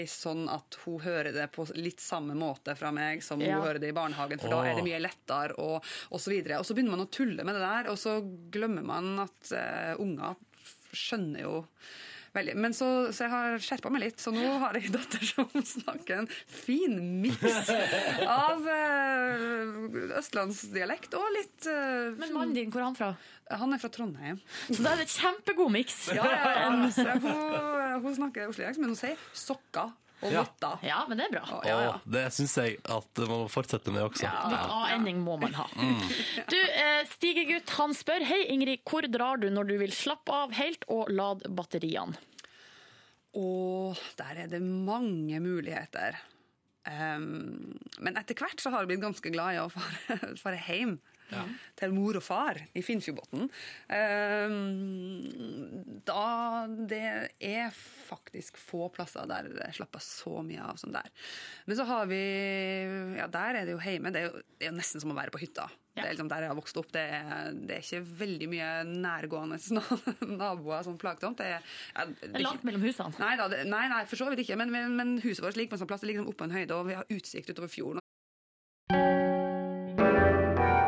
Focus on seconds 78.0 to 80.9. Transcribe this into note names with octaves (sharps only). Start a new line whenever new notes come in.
F#3 C#4 G5
C#3 E3 G3 A3 G4 D5
F2
B2 A#4 F#5 G5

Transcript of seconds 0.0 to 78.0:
sånn at hun hører det på litt samme måte fra meg som Ja. hun hører det i barnehagen, for da er det mye lettere, og, og så videre. Og så begynner man å tulle med det der, og så glemmer man at uh, unger skjønner jo veldig. Men så, så jeg har skjerpa meg litt, så nå har jeg en datter som snakker en fin miks av uh, østlandsdialekt og litt uh, Men mannen din, hvor er han fra? Han er fra Trondheim. Så da er det kjempegod miks. Ja, ja, ja. Hun, hun snakker oslo-dialekt, men hun sier sokker og Ja. votter. Ja, men det er bra. Ja, ja. Det syns jeg at man må fortsette med også. Ja, Litt A-ending må man ha. Mm. Du, eh, Stigegutt han spør Hei Ingrid, hvor drar du når du vil slappe av helt og lade batteriene? Og der er det mange muligheter. Um, men etter hvert så har jeg blitt ganske glad i å fare, fare hjem. Til mor og far i Finnfjordbotn. Um, da Det er faktisk få plasser der jeg slapper så mye av som der. Men så har vi Ja, der er det jo hjemme. Det er jo, det er nesten som å være på hytta. Det er liksom der jeg har vokst opp. Det er, det er ikke veldig mye nærgående naboer sånn plagsomt. Det er, ja, Det er langt mellom husene. Nei, da, det, nei, nei, for så vidt ikke. Men, men, men huset vårt ligger på en sånn plass, det ligger liksom oppe på en høyde, og vi har utsikt utover fjorden.